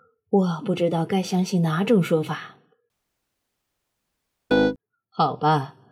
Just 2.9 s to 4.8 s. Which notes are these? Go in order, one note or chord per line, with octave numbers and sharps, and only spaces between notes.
G#1 B4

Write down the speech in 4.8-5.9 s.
好吧，